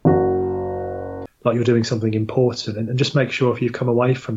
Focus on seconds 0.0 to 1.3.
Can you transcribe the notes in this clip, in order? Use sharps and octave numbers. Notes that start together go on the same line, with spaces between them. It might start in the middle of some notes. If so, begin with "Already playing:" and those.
F#1 F#4